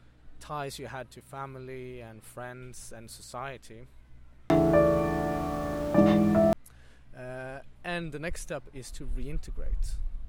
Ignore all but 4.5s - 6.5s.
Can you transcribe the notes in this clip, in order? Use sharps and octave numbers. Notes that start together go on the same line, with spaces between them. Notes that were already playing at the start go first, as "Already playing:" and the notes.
Already playing: D2 C#3 E3 E5
D5
G#2 E3 D5
E5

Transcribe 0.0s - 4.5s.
ties you had to family and friends and society.